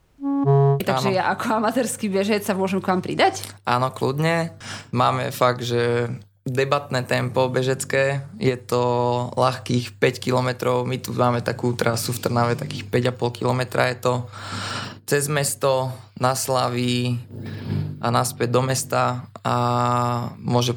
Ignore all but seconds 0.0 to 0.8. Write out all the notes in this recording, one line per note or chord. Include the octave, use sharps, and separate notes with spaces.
C#4
C#3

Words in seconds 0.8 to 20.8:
Takže Áno. ja ako amatérsky bežec sa môžem k vám pridať? Áno, kľudne. Máme fakt, že debatné tempo bežecké, je to ľahkých 5 km, my tu máme takú trasu v Trnave, takých 5,5 km je to cez mesto, na Slaví, a naspäť do mesta a môže